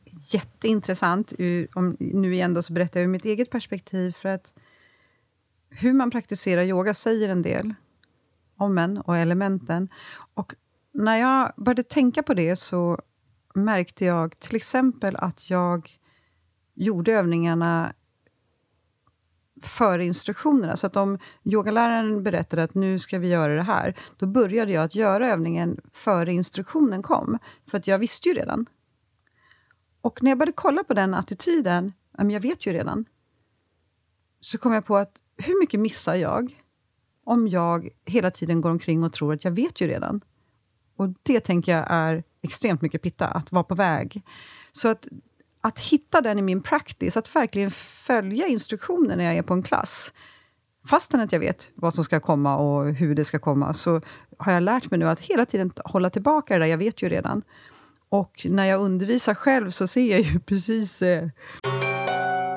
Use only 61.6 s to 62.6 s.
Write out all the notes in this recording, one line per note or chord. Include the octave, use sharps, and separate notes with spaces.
C3 F#3
G5
F#5